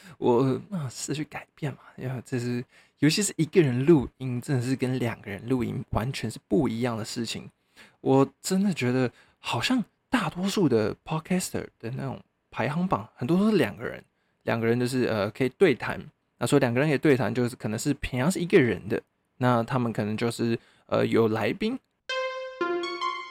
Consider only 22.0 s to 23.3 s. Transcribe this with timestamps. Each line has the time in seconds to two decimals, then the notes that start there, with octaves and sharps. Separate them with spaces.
22.09 C5
22.61 F4
22.83 C#6
23.01 C6